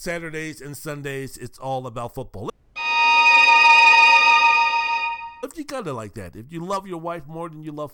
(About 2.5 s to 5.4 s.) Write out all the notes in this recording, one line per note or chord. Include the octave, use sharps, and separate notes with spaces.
A#5 D#6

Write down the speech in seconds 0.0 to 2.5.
Saturdays and Sundays, it's all about football.